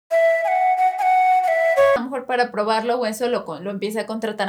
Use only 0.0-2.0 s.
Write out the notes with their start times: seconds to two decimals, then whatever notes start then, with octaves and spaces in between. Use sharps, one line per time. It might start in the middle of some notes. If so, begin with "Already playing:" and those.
0.11 E5
0.44 G#5
0.48 F#5
0.77 F#5
0.99 G#5
1.02 F#5
1.44 F#5
1.48 E5
1.77 C#5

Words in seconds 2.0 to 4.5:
lo mejor para probarlo o eso lo, lo empiece a contratar